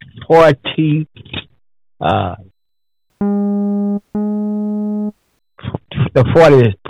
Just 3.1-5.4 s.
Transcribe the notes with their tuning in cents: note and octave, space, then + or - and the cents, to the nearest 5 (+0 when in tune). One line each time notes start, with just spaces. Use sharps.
G#3 -40
G#3 +15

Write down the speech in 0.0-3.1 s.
40, uh,